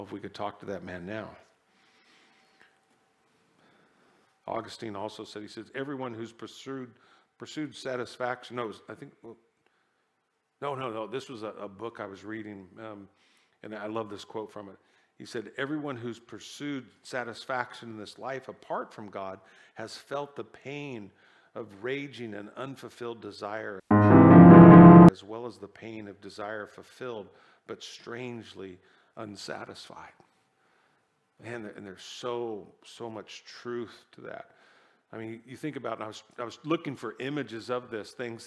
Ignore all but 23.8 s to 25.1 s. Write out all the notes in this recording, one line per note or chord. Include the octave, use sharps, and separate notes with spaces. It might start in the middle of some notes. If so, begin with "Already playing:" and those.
G#2
C3 E3
D3 F3
E3 G#3
D3 F3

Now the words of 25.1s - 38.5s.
as well as the pain of desire fulfilled, but strangely unsatisfied. Man, and there's so, so much truth to that. I mean, you think about, I was, I was looking for images of this, things